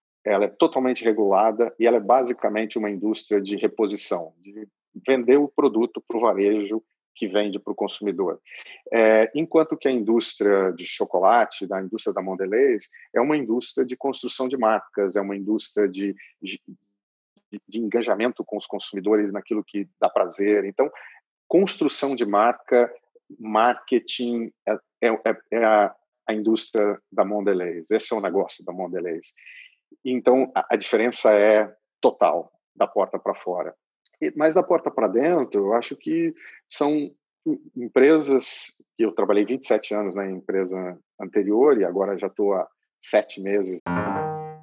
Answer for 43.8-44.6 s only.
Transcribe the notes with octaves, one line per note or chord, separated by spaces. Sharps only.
F2
G#2
G2
D#3